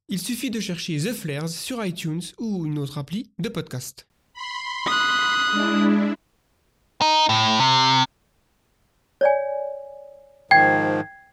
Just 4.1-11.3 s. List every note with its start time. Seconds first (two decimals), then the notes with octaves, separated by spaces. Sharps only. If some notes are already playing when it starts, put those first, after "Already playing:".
4.34 B5 C6
4.86 D#6 F#6
5.52 G#3 D4 E4
7.01 D#4
7.29 A2
7.60 C3
9.21 C#5 D5 G#5
10.51 G#2 D#3 F3 G5 G#6 C7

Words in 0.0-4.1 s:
Il suffit de chercher The Flares sur iTunes ou une autre appli de podcast.